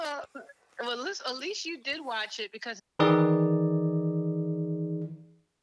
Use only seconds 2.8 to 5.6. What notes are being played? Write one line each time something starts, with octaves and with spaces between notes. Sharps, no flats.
D#3 E3 D#4 G#4 D5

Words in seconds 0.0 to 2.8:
Uh, well, at least, at least you did watch it because